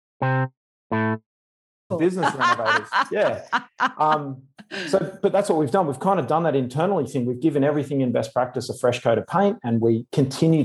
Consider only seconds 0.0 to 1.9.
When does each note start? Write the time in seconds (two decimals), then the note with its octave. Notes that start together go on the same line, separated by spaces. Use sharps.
0.22 C3 C4
0.92 A2 A3